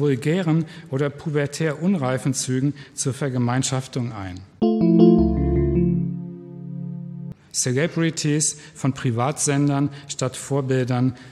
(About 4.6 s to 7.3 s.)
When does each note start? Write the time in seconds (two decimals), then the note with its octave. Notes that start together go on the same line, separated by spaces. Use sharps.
4.62 A3 F4
4.81 F3 E4
4.99 A3 F4
5.18 C#2 E4
5.37 C#3
5.56 C#3
5.75 F3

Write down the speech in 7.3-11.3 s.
Celebrities von Privatsendern statt Vorbildern